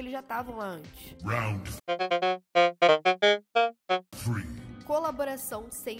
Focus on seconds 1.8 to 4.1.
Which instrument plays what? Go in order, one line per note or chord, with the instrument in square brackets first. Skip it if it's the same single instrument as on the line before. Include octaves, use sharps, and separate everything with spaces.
[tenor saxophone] F3
F#3
F3
F#3
F3
F3
D#3
F#3
G#3
A#3
F#3